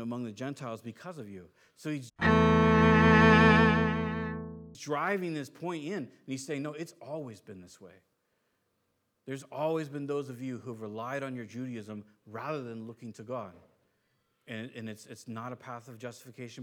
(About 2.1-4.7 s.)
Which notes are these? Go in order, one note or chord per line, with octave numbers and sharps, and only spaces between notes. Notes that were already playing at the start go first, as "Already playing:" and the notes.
E2 A3